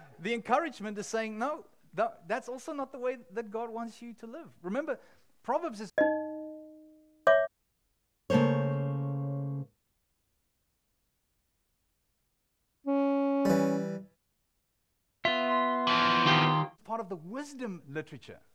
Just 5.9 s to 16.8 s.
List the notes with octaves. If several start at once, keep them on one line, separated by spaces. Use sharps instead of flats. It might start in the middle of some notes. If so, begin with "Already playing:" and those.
D#4 D#5
C#5 E5 D6
C#3 A3 A#3 C5 C#5
C#4
E3 G3
B3 F4 E5
C6
E3 F3
D#3 F4 G4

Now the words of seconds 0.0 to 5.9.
the encouragement is saying, no, that's also not the way that God wants you to live. Remember, Proverbs is